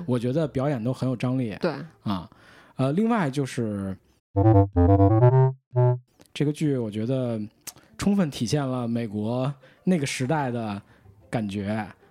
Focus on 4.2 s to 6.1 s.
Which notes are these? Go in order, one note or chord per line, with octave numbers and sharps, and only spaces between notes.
G2
A2
G2
F2
G2
G2
A2
B2
C3
B2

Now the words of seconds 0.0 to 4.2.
我觉得表演都很有张力。对，啊，呃，另外就是